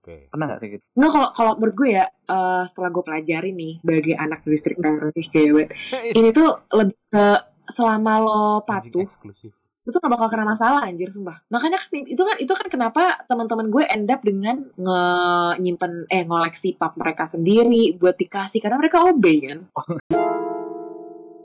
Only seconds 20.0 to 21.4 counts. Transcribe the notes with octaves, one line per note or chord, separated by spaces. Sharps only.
E4 F4 G#4 A4 F5